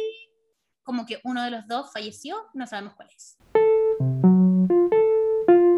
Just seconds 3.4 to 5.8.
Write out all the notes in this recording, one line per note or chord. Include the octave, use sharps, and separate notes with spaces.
A4
C3
F#3
F4
A4
F4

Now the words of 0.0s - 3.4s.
como que uno de los dos falleció, no sabemos cuál es.